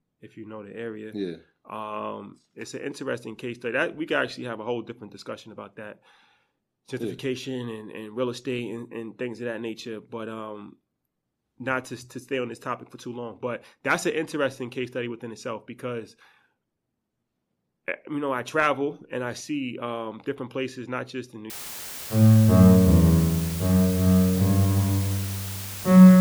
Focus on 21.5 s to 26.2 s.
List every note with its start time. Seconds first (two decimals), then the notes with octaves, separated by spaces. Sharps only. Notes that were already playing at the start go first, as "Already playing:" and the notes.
22.11 A2
22.48 F#2
22.85 E2
23.61 F#2
23.98 F#2
24.36 G2
25.86 F#3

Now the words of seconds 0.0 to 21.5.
If you know the area, Yeah. Um, it's an interesting case study. That we could actually have a whole different discussion about that gentrification and, and real estate and, and things of that nature. But um, not to to stay on this topic for too long, but that's an interesting case study within itself because eh, you know I travel and I see um, different places, not just in New